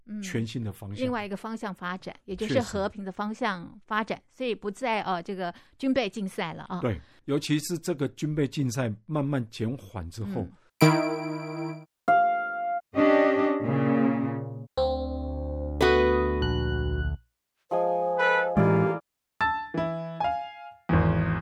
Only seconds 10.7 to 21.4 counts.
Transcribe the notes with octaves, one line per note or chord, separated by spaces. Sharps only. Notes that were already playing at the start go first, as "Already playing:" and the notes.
D#3 E4 D7
F5
C#4 D4 G4 D#5
A#2 C#3
D2 C4
A3 B3 F#4 B4 D#6
A#1 F#6
F3 G#3 C5 G#5
A4 B4
A2 E3 G#3 A#3 E4 F4 G4 D5
A5 E6 A6
E3 E4
F5 G#5
G#1 E2